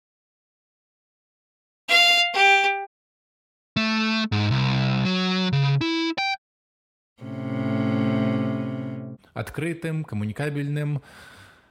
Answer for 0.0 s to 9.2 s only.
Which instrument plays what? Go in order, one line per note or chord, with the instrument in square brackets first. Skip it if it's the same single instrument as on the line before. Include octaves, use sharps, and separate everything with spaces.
[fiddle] F5
G4
[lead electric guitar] A3
G#2
C2
F#3
C#3
E4
G5
[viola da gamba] A2 C3 C#4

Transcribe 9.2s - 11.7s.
открытым, коммуникабельным